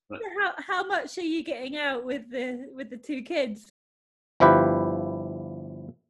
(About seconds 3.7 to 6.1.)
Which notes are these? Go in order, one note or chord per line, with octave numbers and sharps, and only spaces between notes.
G1 F3 E4 G4 B4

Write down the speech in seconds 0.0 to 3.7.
But how, how much are you getting out with the with the two kids?